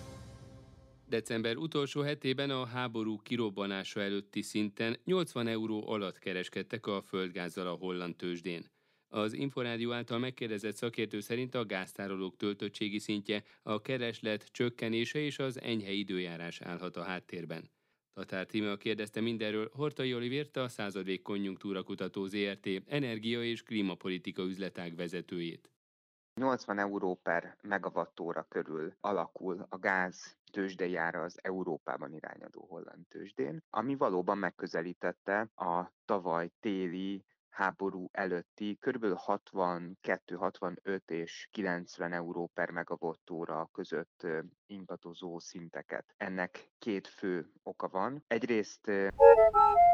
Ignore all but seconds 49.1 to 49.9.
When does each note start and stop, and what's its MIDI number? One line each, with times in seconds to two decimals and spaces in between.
49.20 49.32 70
49.20 49.32 73
49.20 49.32 80
49.20 49.32 81
49.35 49.47 69
49.35 49.47 76
49.54 49.72 68
49.54 49.72 80
49.54 49.72 81
49.54 49.72 88
49.76 49.91 77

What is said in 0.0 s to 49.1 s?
December utolsó hetében a háború kirobbanása előtti szinten 80 euró alatt kereskedtek a földgázzal a holland tőzsdén. Az Inforádió által megkérdezett szakértő szerint a gáztárolók töltöttségi szintje, a kereslet csökkenése és az enyhe időjárás állhat a háttérben. Tatár Tímea kérdezte mindenről Hortai Olivért, a századvég konjunktúra kutató ZRT energia és klímapolitika üzletág vezetőjét. 80 euró per megawattóra körül alakul a gáz tőzsdei az Európában irányadó holland tőzsdén, ami valóban megközelítette a tavaly téli háború előtti kb. 62-65 és 90 euró per megawattóra között ingatozó szinteket. Ennek két fő oka van. Egyrészt